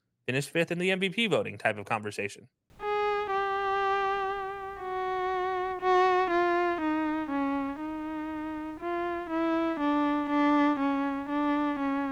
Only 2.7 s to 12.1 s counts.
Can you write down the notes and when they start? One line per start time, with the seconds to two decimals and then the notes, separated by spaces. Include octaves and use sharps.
2.82 G#4
3.32 G4
4.81 F#4
5.81 F#4
6.31 F4
6.81 D#4
7.30 C#4
7.80 D#4
8.80 F4
9.30 E4
9.80 D4
10.30 D4
10.79 C#4
11.29 D4
11.79 C#4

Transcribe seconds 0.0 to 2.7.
finish fifth in the MVP voting type of conversation.